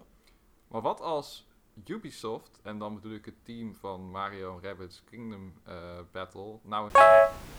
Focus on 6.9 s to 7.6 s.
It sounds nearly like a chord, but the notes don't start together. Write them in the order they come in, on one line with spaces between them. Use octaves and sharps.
C#5 G#5 E5